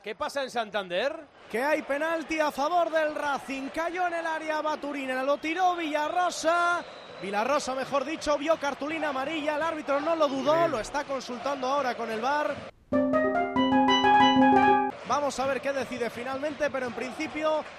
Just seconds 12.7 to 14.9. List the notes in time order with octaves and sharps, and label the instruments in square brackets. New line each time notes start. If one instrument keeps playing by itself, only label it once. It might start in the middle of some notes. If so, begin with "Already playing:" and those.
[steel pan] C4 D5
C4
D#5
G4
F5
G4
C4 B5
C4 G#5
G4 B5
G4 G#5
G#5
C4 B5
C4
G#5
G4 G5
G#5
G4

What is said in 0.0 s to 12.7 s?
¿Qué pasa en Santander? Que hay penalti a favor del Racing. Cayó en el área Baturina, lo tiró Villarrosa. Villarrosa, mejor dicho, vio cartulina amarilla. El árbitro no lo dudó, lo está consultando ahora con el VAR.